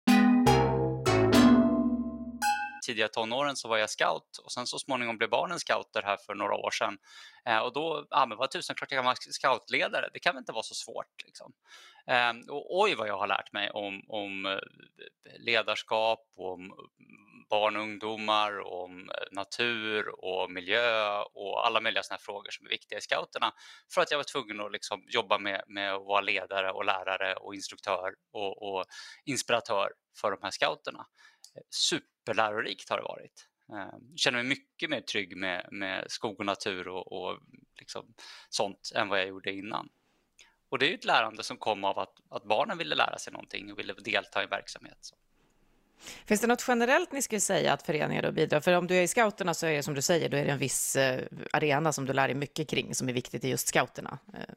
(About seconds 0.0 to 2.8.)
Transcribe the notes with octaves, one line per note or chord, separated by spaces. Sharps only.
G#3 B3 G5 A#6 B6 D#7
C2 C3 A#4 G#5
A1 A2 F#4 E6
C#2 A#3 B3 D4 E5 C6
G#5 F#6 G6 E7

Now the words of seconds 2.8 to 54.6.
tidiga tonåren så var jag scout och sen så småningom blev barnen scouter här för några år sedan. Eh, och då, ja men vad tusan, klart jag kan vara scoutledare, det kan väl inte vara så svårt. Liksom. Eh, och oj vad jag har lärt mig om, om eh, ledarskap, om mm, barn och ungdomar, om eh, natur och miljö och alla möjliga sådana frågor som är viktiga i scouterna. För att jag var tvungen att liksom jobba med, med att vara ledare och lärare och instruktör och, och inspiratör för de här scouterna. Eh, superlärorikt har det varit. Jag känner mig mycket mer trygg med, med skog och natur och, och liksom sånt än vad jag gjorde innan. Och det är ett lärande som kom av att, att barnen ville lära sig någonting och ville delta i verksamhet. Så. Finns det något generellt ni skulle säga att föreningar då bidrar? För om du är i scouterna så är det som du säger, då är det en viss eh, arena som du lär dig mycket kring, som är viktigt i just scouterna. Eh,